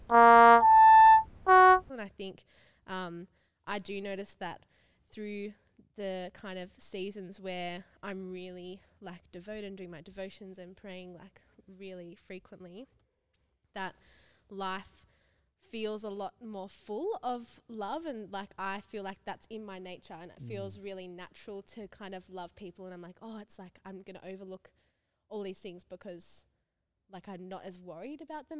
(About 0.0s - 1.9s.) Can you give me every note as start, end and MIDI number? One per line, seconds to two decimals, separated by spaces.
0.12 0.57 58
0.63 1.18 81
1.48 1.74 66